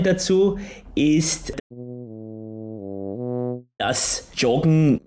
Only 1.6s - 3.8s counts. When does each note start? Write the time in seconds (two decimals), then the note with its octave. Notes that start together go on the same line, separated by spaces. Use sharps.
1.71 B2
2.06 A2
2.79 G2
3.16 B2